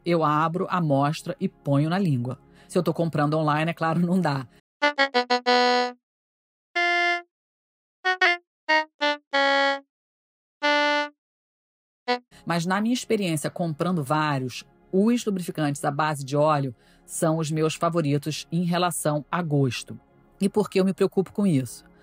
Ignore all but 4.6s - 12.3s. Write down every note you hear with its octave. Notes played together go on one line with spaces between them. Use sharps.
D4
C#4
B3
B3
B3
F4
F#4
F#4
F4
D#4
D4
C#4
D4
B3